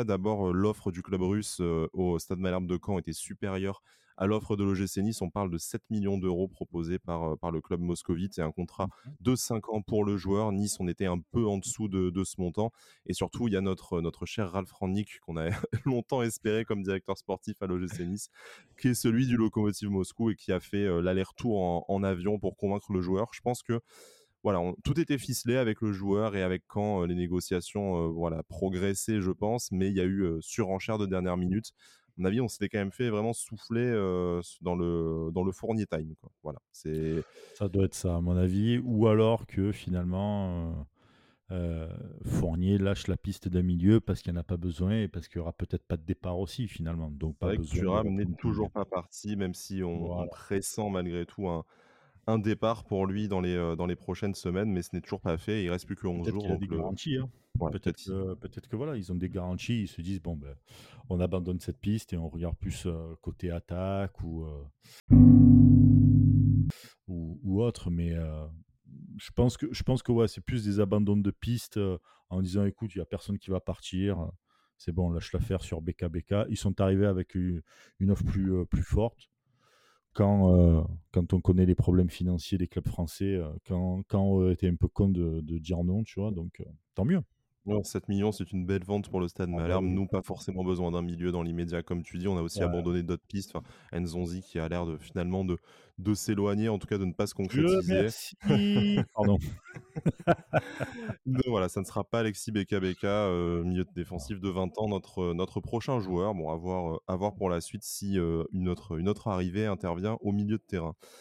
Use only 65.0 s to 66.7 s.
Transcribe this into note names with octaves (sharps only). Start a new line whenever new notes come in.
G#1 D3 B3 C#4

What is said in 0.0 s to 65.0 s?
D'abord, euh, l'offre du club russe euh, au Stade Malherbe de Caen était supérieure à l'offre de l'OGC Nice. On parle de 7 millions d'euros proposés par, euh, par le club moscovite et un contrat mhm. de 5 ans pour le joueur. Nice, on était un peu en dessous de, de ce montant. Et surtout, il y a notre, notre cher Ralph Rangnick, qu'on a longtemps espéré comme directeur sportif à l'OGC Nice, qui est celui du Lokomotiv Moscou et qui a fait l'aller-retour en, en avion pour convaincre le joueur. Je pense que voilà, tout était ficelé avec le joueur et avec quand euh, les négociations euh, voilà progressaient, je pense, mais il y a eu euh, surenchère de dernière minute. À mon avis, on s'était quand même fait vraiment souffler dans le dans le Fournier time. Quoi. Voilà, c'est ça doit être ça à mon avis, ou alors que finalement. Fournier lâche la piste d'un milieu parce qu'il n'y en a pas besoin et parce qu'il n'y aura peut-être pas de départ aussi finalement. Donc pas besoin. n'est toujours pas parti, même si on, on pressent malgré tout un, un départ pour lui dans les, euh, dans les prochaines semaines, mais ce n'est toujours pas fait. Il reste plus que 11 jours. Il a des garanties. Hein. peut-être que, peut que voilà, ils ont des garanties. Ils se disent bon, ben, on abandonne cette piste et on regarde plus euh, côté attaque ou, euh,